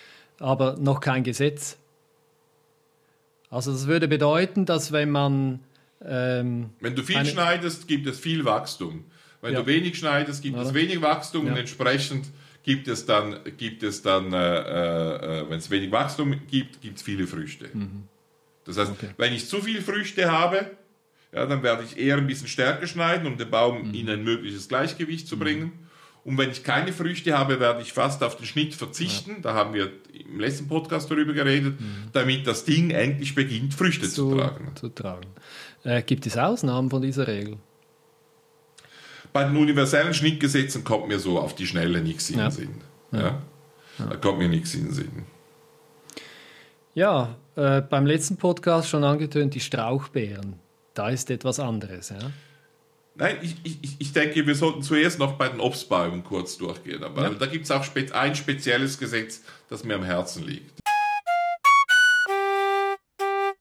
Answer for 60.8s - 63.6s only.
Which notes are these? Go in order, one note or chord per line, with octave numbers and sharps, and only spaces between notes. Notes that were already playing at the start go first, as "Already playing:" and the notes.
G#5
F5
C#6
F#6
G4
G4